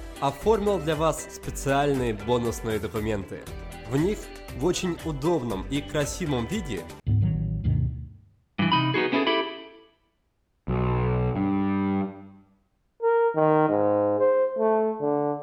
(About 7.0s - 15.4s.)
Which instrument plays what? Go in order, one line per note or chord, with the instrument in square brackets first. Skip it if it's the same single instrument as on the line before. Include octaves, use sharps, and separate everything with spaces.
[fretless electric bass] D2 G#2 A#3 B3
A1 D#3 F#3
D2 G2 B2 D#3
[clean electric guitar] G2 E3
C3 D#4 B5
B3 D#4 F#4 G#4
B3 C#4 E4 F4 G#4 A4
E4 G4 A4 E5 B5
[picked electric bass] B1
G2
[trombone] A#4
D#3
G#2
C5
A3
D3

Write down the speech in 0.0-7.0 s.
оформил для вас специальные бонусные документы. В них в очень удобном и красивом виде